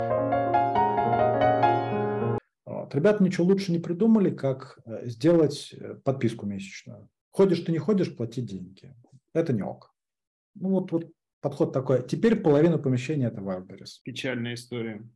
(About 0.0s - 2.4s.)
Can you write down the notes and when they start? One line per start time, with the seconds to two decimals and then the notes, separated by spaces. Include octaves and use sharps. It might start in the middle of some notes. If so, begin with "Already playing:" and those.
Already playing: A#2 C#5 F5
0.10 C5 D#5
0.18 C#4
0.32 C#5 F5
0.46 F4
0.54 F5 G#5
0.75 G#3 F#5 A#5
0.97 F5 G#5
1.05 A#2
1.13 F5
1.19 D#5 F#5
1.34 C#4
1.41 D#5 F#5
1.63 F4 F5 G#5
1.92 G#3
2.21 A#2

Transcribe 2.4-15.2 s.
Вот. Ребята ничего лучше не придумали, как э, сделать э, подписку месячную. Ходишь ты не ходишь, плати деньги. Это не ок. Ну вот, вот подход такой. Теперь половина помещения это Wildberries. Печальная история.